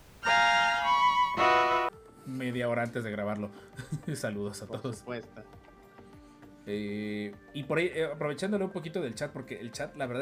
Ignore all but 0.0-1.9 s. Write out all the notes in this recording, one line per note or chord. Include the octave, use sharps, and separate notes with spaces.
F5 G#5 A#5 F6 G6
B5 C#6
F4 F#4 B4 D#5 E5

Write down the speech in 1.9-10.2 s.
media hora antes de grabarlo. Saludos a Por todos. supuesto. Eh, y por ahí, eh, aprovechándole un poquito del chat, porque el chat la verdad